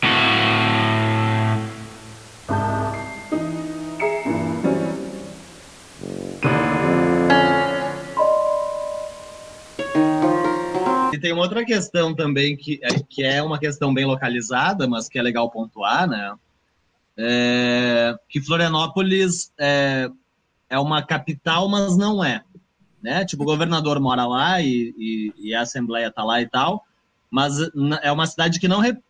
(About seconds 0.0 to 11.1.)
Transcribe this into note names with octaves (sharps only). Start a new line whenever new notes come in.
A2 F#4
C2 G#2 A5 G6
C7
E3 D#4
G#4 E5 A#5 C7 C#7 E7
G2 A#2 E3
E3 F#3 G3 C4 C#4
F#1
A1 D#2 D3 D#7
F2
C#4
D5 D#5 B5 C6
C#5
D#3
F3
A#4
F#3
C4